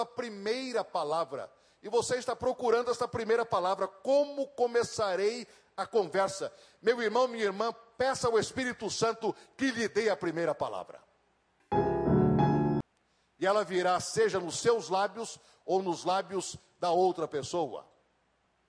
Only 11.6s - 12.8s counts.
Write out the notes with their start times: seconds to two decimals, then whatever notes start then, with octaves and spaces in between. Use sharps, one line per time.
11.72 C#2 C3 F3 G#5
12.05 E1 D2 D3 F#3
12.38 D2 D3 F3 G#5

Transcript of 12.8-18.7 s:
E ela virá, seja nos seus lábios ou nos lábios da outra pessoa.